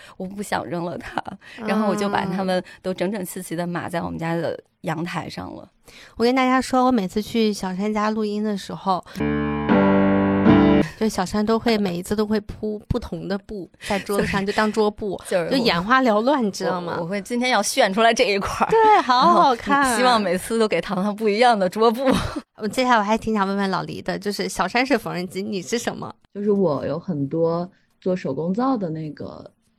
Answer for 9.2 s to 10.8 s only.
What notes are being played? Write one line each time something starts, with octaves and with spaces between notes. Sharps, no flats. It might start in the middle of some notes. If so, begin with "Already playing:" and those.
Already playing: D2 D3 A3
G1 G2 G3
D2 D3 G3 E4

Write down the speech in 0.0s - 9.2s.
我不想扔了它，然后我就把它们都整整齐齐的码在我们家的阳台上了。我跟大家说，我每次去小山家录音的时候，